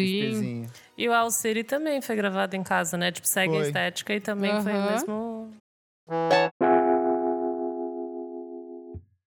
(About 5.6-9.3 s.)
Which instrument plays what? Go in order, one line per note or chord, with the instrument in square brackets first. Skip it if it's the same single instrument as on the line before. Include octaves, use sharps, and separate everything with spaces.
[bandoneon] E3
[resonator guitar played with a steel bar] C#5 F#5 A5
[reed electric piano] C4 F4 G#4 E5 F#5 G#5